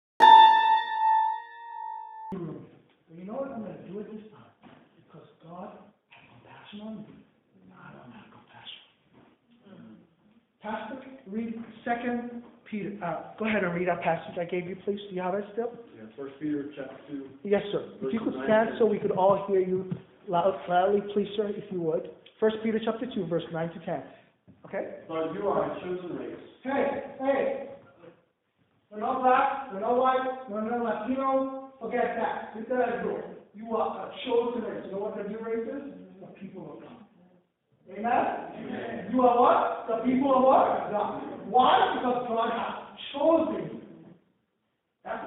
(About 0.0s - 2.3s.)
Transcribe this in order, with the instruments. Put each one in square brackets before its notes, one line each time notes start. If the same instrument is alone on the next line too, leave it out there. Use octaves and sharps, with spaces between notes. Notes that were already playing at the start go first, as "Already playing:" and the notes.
[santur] A5 A#5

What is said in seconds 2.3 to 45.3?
you ruined it. But you know what? I'm going to do it this time. Because God has compassion on me. I don't have compassion. Pastor, read Second Peter. Uh, go ahead and read that passage I gave you, please. Do you have it still? Yeah, First Peter chapter two. Yes, sir. If you could stand so we could all hear you loud, loudly, please, sir, if you would. First Peter chapter two, verse nine to ten. Okay. But you are a chosen race, Hey, hey. We're not black, we're not white, we're not Latino. Forget that. Leave that at the door. You are a chosen race. You know what the new race is? The people of God. Amen? Amen. You are what? The people of what? God. Why? Because God has chosen you. That's